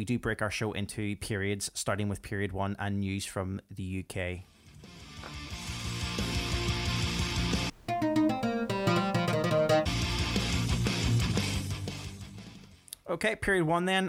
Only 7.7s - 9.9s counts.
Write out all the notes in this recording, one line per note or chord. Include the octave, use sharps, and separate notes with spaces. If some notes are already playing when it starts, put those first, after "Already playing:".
F4
D#4
D#4
C4
A#3
G3
F3
G3
F3
F3
D#3
F3
D#3
D#3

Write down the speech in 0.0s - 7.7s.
do break our show into periods, starting with period one and news from the UK.